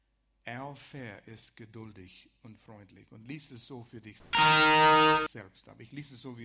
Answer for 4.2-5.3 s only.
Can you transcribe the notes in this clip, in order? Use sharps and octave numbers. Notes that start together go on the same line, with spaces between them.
D#4 A#4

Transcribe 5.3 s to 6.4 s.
selbst. Aber ich lese es so, wie